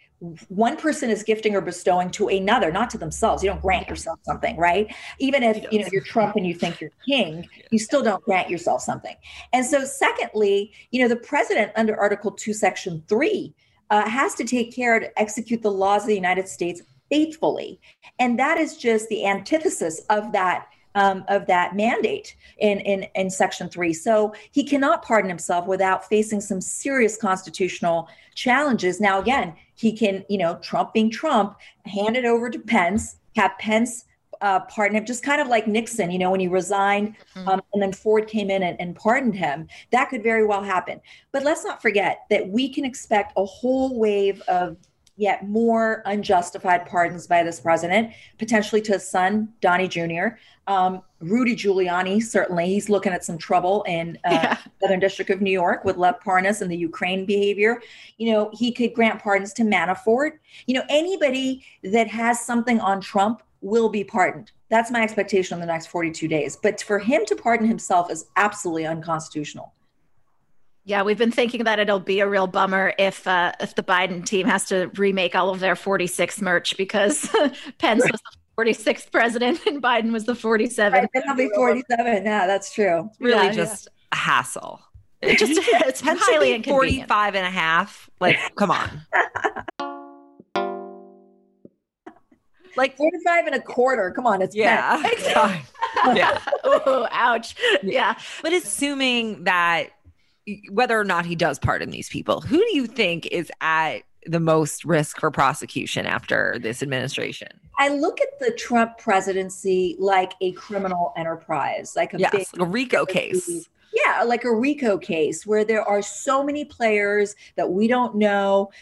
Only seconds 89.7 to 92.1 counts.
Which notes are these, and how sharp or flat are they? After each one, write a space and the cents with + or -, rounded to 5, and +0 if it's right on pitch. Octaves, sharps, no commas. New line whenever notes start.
C#4 +35 F4 +0
G3 +0 B3 +0 F4 +0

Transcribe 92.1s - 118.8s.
like 45 and a quarter. Come on, it's yeah. yeah. oh, ouch. Yeah. But assuming that whether or not he does pardon these people, who do you think is at the most risk for prosecution after this administration? I look at the Trump presidency like a criminal enterprise, like a yes, big a RICO case. Yeah, like a RICO case where there are so many players that we don't know,